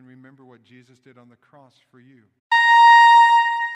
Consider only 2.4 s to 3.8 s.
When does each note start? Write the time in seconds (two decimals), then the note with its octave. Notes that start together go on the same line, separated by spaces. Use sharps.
2.52 A#5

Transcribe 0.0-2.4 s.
remember what Jesus did on the cross for you,